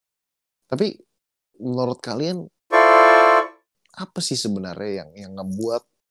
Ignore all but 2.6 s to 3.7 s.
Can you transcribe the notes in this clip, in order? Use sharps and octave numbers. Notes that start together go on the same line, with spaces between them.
E4 F4 A4 C5 D5 C#6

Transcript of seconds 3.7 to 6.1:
apa sih sebenarnya yang yang ngebuat